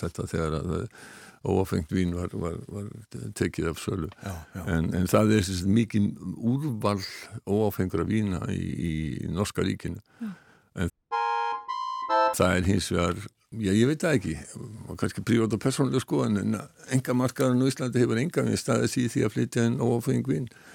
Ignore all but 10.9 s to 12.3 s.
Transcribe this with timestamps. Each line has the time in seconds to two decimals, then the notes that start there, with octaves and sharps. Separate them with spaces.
11.12 A#4 G#5 C6
11.69 B5 C6
12.09 E4 C5 A5 C6 E6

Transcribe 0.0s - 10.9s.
þetta þegar að óáfengt vín var, var, var tekið af sölu. Já, já. En, en það er mikið úrval óáfengra vína í, í Norska ríkinu. Já. En